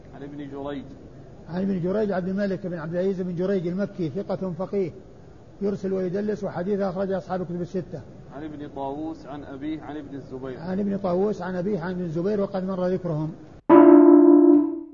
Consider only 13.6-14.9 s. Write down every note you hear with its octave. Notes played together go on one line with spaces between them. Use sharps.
D4 E4 F4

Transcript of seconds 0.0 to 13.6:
عن ابن جريج. عن ابن جريج عبد الملك بن عبد العزيز بن جريج المكي ثقة فقيه يرسل ويدلس وحديثه أخرج أصحاب الكتب الستة. عن ابن طاووس عن أبيه عن ابن الزبير. عن ابن طاووس عن أبيه عن ابن الزبير وقد مر ذكرهم.